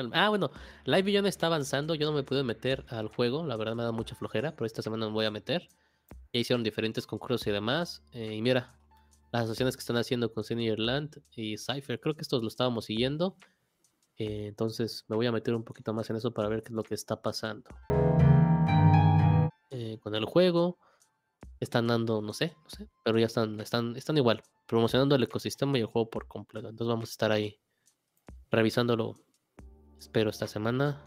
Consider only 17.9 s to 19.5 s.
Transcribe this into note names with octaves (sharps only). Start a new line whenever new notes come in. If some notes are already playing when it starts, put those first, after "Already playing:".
Already playing: D#2 C#3 E3 G#3 B3 D#5
D#2 C#3 G3
G2 D#3 G#3 B3 G5
G#5
B2 G3 A#3 G#5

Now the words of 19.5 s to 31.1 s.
eh, con el juego. Están dando, no sé, no sé, pero ya están, están, están igual, promocionando el ecosistema y el juego por completo. Entonces vamos a estar ahí revisándolo. Espero esta semana.